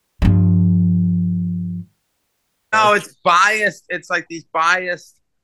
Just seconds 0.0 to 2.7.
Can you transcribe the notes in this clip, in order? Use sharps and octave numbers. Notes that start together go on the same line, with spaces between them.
G2 F3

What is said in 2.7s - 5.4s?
No, it's biased. It's like these biased